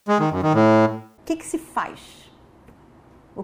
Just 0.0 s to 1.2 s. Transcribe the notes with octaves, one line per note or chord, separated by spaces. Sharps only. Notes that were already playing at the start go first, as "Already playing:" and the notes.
G#3
D#3
F#2
D#3
A2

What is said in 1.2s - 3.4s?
que, que se faz, o